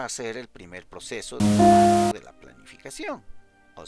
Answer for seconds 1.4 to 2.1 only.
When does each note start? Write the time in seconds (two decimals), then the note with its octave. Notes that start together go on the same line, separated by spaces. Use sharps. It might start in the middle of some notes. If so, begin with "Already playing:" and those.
Already playing: G#2
1.59 F4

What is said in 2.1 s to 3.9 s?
de la planificación. O